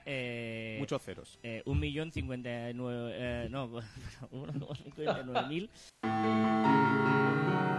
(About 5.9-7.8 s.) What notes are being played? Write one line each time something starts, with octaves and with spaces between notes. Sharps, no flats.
A2
A3
A2
C#3 A#5
C#3
C#3
D#3
F#3